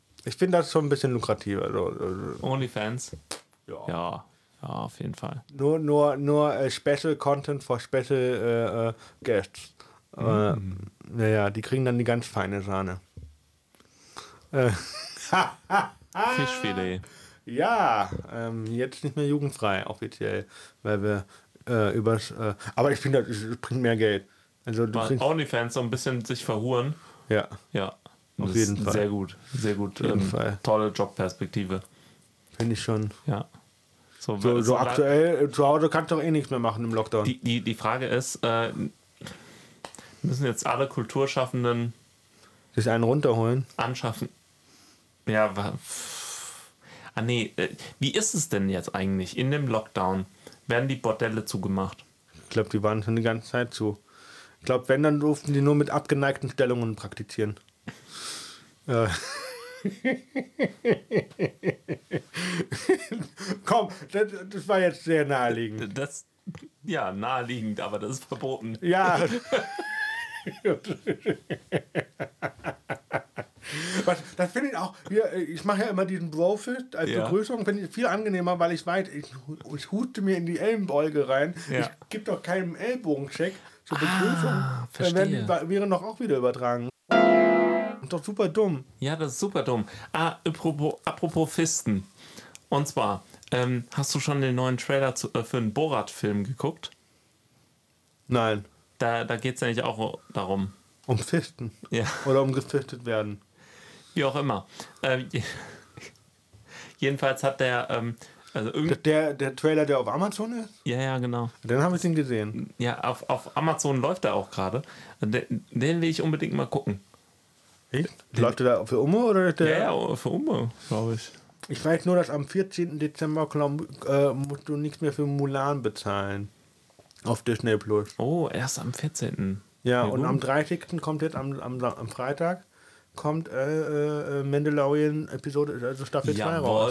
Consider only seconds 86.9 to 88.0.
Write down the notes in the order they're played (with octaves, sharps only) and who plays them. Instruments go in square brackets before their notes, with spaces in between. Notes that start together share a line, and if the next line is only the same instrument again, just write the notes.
[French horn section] E3 F4 [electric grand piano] G#3 A#3 C4 [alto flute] E5 [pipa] F5